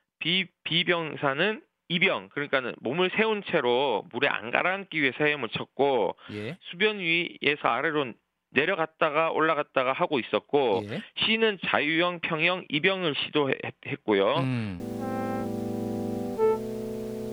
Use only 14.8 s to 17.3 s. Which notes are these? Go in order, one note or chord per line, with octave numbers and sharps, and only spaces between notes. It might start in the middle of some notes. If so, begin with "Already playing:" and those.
Already playing: A2 G3 B3
C4
B2 A3 A4